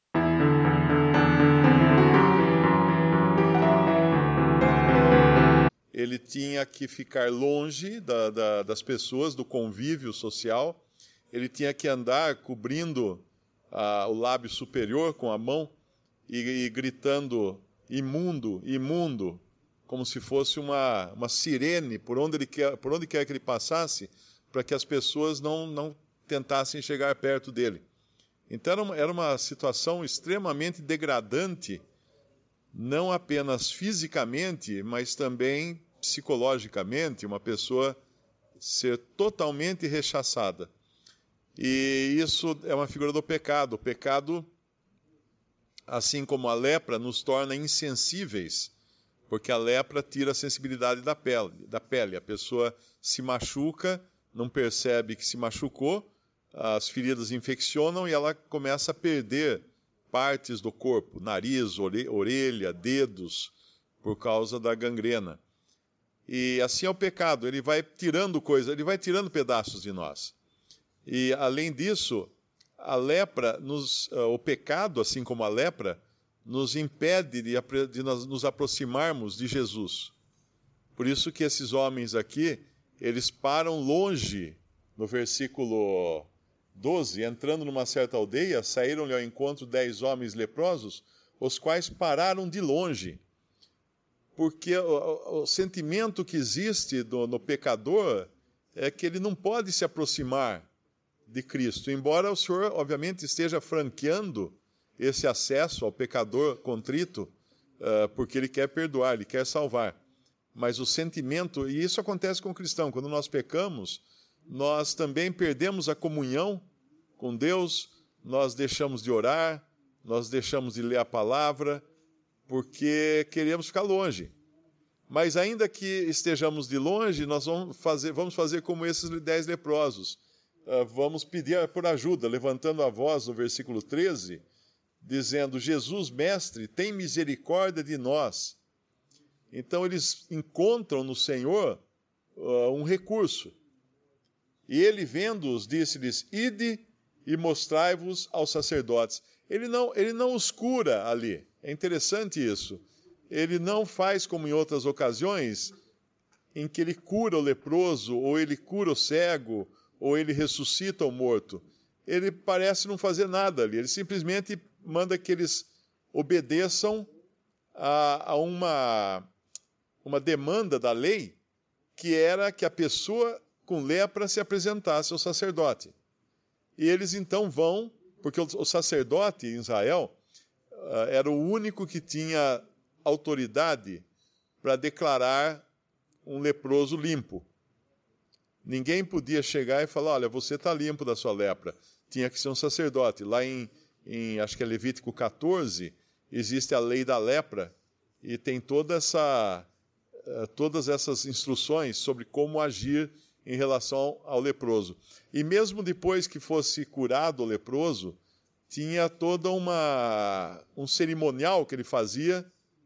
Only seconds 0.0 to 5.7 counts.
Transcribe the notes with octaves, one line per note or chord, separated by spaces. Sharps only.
E2 E4
D3
E2
D3
E2 D4
D3
E2 C4
E4
D3
F#4
F#2 G4
E3
F#2
E3
F#2
E3 G4
F#5
F#2 E5
E3 E5
D2
C3 E3
D2 C5
C3 E3
B4
D2 B4
C3 E3